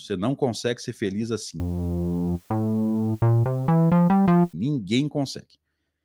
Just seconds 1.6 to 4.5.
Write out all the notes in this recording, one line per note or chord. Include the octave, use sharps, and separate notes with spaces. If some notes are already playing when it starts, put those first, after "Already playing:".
Already playing: F2
A2
A#2
C3
E3
F3
G3
F3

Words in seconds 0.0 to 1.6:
Você não consegue ser feliz assim.